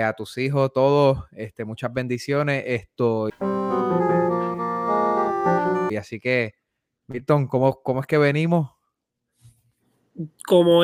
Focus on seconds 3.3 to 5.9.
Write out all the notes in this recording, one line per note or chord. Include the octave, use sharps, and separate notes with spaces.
G3 C4
F#3 B3
F3
G#4
F3
A#3
A#3
G#3
G4
F3 D4
F#3
D5